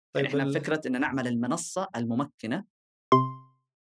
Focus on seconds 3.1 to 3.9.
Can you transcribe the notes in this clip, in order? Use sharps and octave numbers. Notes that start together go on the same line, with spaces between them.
C3 C6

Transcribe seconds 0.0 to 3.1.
طيب يعني إحنا ال- فكرة إن نعمل المنصة الممكنة